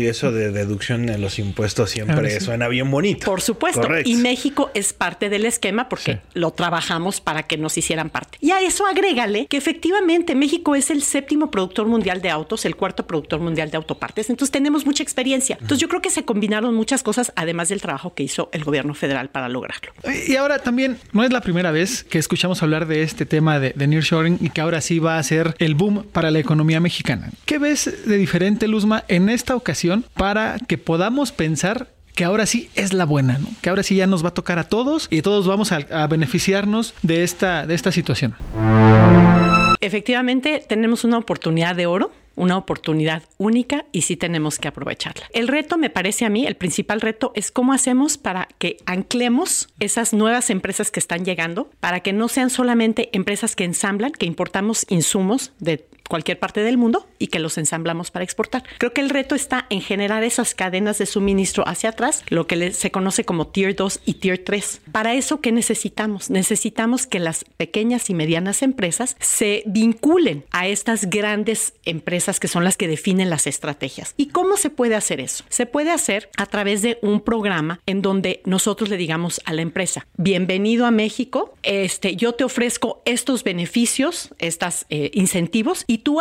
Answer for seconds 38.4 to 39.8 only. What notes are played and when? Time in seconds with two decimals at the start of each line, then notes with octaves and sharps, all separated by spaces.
38.53 A2
38.93 F3
39.30 E6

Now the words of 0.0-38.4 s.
Y eso de deducción en los impuestos siempre sí. suena bien bonito. Por supuesto. Correcto. Y México es parte del esquema porque Sí. lo trabajamos para que nos hicieran parte. Y a eso agrégale que efectivamente México es el séptimo productor mundial de autos, el cuarto productor mundial de autopartes. Entonces tenemos mucha experiencia. Entonces yo creo que se combinaron muchas cosas, además del trabajo que hizo el gobierno federal para lograrlo. Y ahora también, no es la primera vez que escuchamos hablar de este tema de, de nearshoring y que ahora sí va a ser el boom para la economía mexicana. ¿Qué ves de diferente, Luzma, en esta ocasión para que podamos pensar que ahora sí es la buena, ¿no? que ahora sí ya nos va a tocar a todos y todos vamos a, a beneficiarnos de esta, de esta situación?